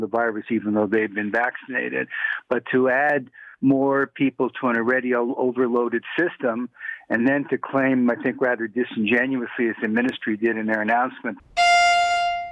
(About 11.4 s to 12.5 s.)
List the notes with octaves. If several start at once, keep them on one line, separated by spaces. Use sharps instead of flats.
F5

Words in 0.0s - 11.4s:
the virus even though they've been vaccinated. But to add more people to an already overloaded system, and then to claim, I think rather disingenuously, as the ministry did in their announcement,